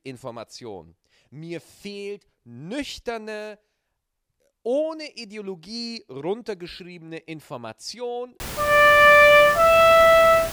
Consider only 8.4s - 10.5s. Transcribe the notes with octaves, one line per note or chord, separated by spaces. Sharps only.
D5
E5